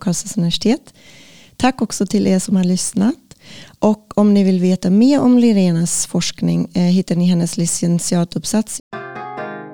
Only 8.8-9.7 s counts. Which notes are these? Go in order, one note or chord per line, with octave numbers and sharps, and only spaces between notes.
C3 F4 G4
F#4 G#4
D#3 G#3 F4 G4